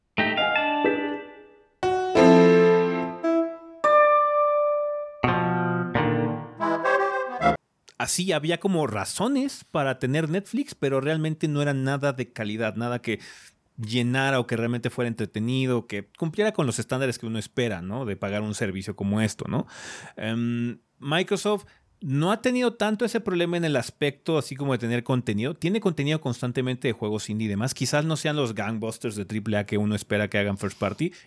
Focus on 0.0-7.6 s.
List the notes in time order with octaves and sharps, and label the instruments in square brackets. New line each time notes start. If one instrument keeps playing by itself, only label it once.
[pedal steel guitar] A3 D#4 G4 [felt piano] G5
[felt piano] D#5 F#5 G#5 [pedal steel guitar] F5
[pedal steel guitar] D4 A5
[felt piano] G#4 G6 B6
[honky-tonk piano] F#4
[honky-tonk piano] F3 C4 E4 [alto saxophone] A4
[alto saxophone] E4
[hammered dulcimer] D5
[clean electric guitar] B2 F3
A#2 D3 D#3
[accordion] E3 G#3 E4
G4 C5 C#5
G4
C5
B3
D2 C#3 E3 E5 F5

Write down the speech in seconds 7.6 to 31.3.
así había como razones para tener Netflix, pero realmente no era nada de calidad, nada que llenara o que realmente fuera entretenido, que cumpliera con los estándares que uno espera, ¿no? De pagar un servicio como esto, ¿no? Em, Microsoft no ha tenido tanto ese problema en el aspecto así como de tener contenido. Tiene contenido constantemente de juegos indie y demás. Quizás no sean los gangbusters de AAA que uno espera que hagan first party.